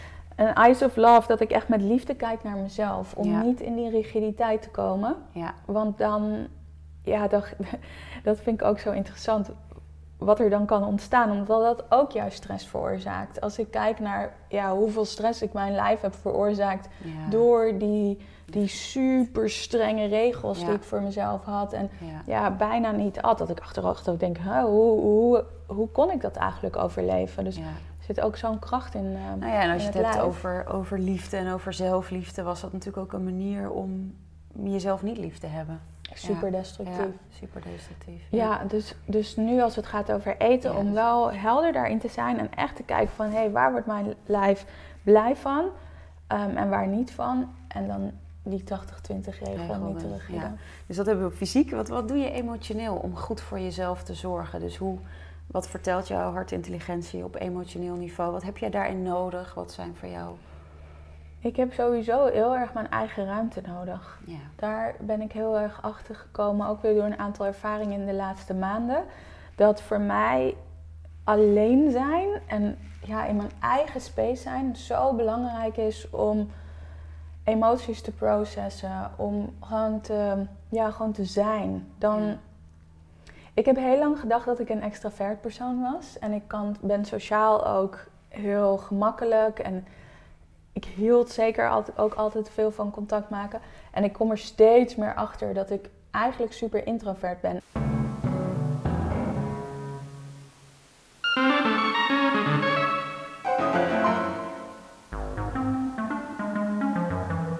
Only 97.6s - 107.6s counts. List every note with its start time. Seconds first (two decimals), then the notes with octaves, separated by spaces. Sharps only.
97.76 C2 D3 A3
98.24 B2 D3 F3 F#3
98.53 D3
98.84 A1 E2 B2 E3
99.10 D#1 G#1 C#3 G#3
99.36 C#3
101.24 F6
101.37 C4
101.50 D4
101.65 A3
101.78 C#6
101.94 A#5
102.10 C#4
102.34 G#3
102.46 D3
102.62 C#5
102.76 E5
103.45 C5 F#5 G5
103.59 F1 C#4 E4 D#6
103.73 F2 F3 C#4 F5 F#6
103.89 A3 C4 E4
104.04 F#2 C6
105.12 G#1
105.37 G#2
105.55 C4
105.98 A3
106.10 D4
106.39 G#3
106.55 G#3
106.81 C#4
106.96 F3
107.10 F#2
107.30 E3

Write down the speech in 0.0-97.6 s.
een Eyes of Love, dat ik echt met liefde kijk naar mezelf. Om niet in die rigiditeit te komen. Ja. Want dan, ja, dat, dat vind ik ook zo interessant. Wat er dan kan ontstaan, omdat dat ook juist stress veroorzaakt. Als ik kijk naar ja, hoeveel stress ik mijn lijf heb veroorzaakt door die die super strenge regels die ik voor mezelf had. En ja, bijna niet at. Dat ik achteraf denk, hoe, hoe, hoe kon ik dat eigenlijk overleven? Dus er zit ook zo'n kracht in. Uh, nou ja, en als je het, hebt over, over liefde en over zelfliefde, was dat natuurlijk ook een manier om jezelf niet lief te hebben. Super destructief. super destructief. Ja, dus, dus nu als het gaat over eten, om wel helder daarin te zijn en echt te kijken van hé, hey, waar wordt mijn lijf blij van um, en waar niet van. En dan die 80-20 regel niet terug. Ja. Dus dat hebben we fysiek. Wat, wat doe je emotioneel om goed voor jezelf te zorgen? Dus hoe, wat vertelt jouw hartintelligentie op emotioneel niveau? Wat heb jij daarin nodig? Wat zijn voor jou? Ik heb sowieso heel erg mijn eigen ruimte nodig. Ja. Daar ben ik heel erg achter gekomen, ook weer door een aantal ervaringen in de laatste maanden. Dat voor mij alleen zijn en ja, in mijn eigen space zijn zo belangrijk is om emoties te processen, om gewoon te, ja, gewoon te zijn. Dan, Ik heb heel lang gedacht dat ik een extravert persoon was. En ik kan, ben sociaal ook heel gemakkelijk. En ik hield zeker altijd, ook altijd veel van contact maken. En ik kom er steeds meer achter dat ik eigenlijk super introvert ben.